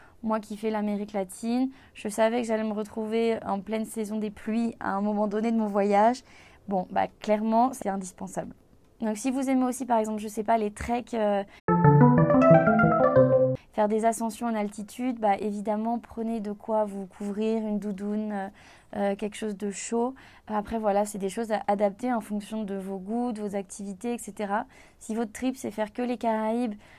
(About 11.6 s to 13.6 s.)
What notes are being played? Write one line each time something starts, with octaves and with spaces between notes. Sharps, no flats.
F3 A4
D3 A4
B3 B4
E3 D5
D5
C4
E5
E3 G5
A3 F5
F5
E3
E5
C4 D5
C3 C5
C4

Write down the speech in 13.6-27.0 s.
faire des ascensions en altitude, bah évidemment prenez de quoi vous couvrir, une doudoune, euh, euh, quelque chose de chaud. Après voilà, c'est des choses à adapter en fonction de vos goûts, de vos activités, etc. Si votre trip c'est faire que les Caraïbes,